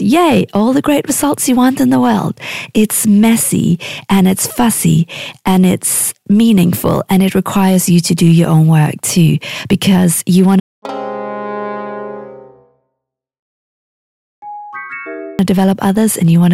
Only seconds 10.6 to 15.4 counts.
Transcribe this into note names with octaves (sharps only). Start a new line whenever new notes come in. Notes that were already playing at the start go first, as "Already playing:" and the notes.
C#2 C3 G#3 C4 C#4
G#5
C#6 D#6 G6 B6 C#7
F6 G#6 A#6 C#7 E7
D#4 G4 A#4 E5